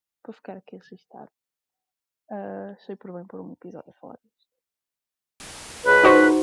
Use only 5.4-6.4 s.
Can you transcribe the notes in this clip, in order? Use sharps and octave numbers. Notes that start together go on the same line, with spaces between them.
C#2 B4
D#4 F#4 C5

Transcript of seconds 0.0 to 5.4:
para ficar aqui registado, ah, achei por bem por um episódio a falar disto.